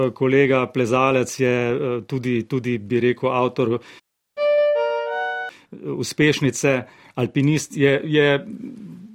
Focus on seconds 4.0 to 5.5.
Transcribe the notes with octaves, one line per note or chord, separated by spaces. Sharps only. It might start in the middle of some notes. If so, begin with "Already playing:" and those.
D5
A#4
F#5